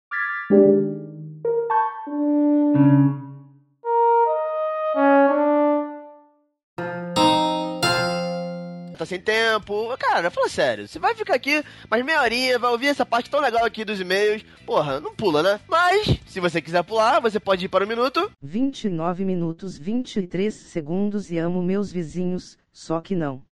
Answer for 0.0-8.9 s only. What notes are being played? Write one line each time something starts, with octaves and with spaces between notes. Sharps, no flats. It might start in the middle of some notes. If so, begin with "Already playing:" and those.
D6 F6 G#6 A6 B6
G#3 D4 G4 G#4 D5
D#3
A#4
A5 B5 C#6 G6
D4
C#3
A#4
D#5
C#4
D4
F3
C4 D#4
F3 C4 F4 F5